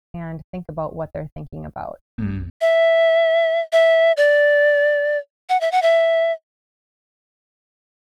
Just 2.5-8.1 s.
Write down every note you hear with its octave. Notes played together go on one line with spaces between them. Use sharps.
E5
E5
D5
F#5
E5
F#5
E5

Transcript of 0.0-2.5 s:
and think about what they're thinking about. Mm.